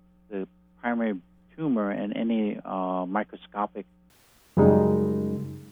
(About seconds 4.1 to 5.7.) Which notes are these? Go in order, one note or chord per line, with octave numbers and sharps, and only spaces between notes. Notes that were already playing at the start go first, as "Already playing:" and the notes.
F#2 C#3 G3 G#3 D#4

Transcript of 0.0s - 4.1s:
the primary tumor and any uh, microscopic